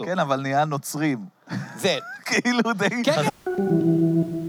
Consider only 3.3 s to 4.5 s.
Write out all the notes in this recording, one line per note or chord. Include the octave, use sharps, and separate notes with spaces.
F#4
G3
E3
E3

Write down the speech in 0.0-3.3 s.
כן, אבל נהיה נוצרים. זה, כאילו די, כן, כן.